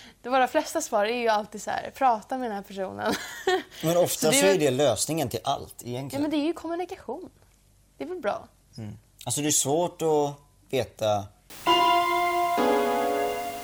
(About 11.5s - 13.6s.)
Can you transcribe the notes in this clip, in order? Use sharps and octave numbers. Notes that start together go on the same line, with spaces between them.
F4 F5 B5 C6 F7
B3 C#4 D4 G#4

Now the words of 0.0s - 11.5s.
våra flesta svar är ju alltid så här, prata med den här personen. Men ofta så, det är det lösningen till allt Ja, egentligen. men det är ju kommunikation. Det är väl bra? Alltså det är svårt att veta